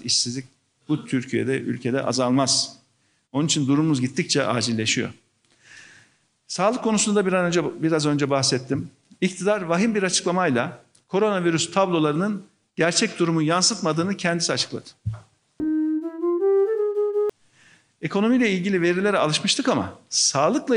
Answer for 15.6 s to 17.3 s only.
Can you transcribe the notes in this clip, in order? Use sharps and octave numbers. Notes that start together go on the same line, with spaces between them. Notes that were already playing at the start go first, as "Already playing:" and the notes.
Already playing: D#4
E4
F4
G4
A4
G#4
G#4
G#4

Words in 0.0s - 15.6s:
İşsizlik bu Türkiye'de, ülkede azalmaz. Onun için durumumuz gittikçe acilleşiyor. Sağlık konusunda bir an önce biraz önce bahsettim. İktidar vahim bir açıklamayla koronavirüs tablolarının gerçek durumu yansıtmadığını kendisi açıkladı.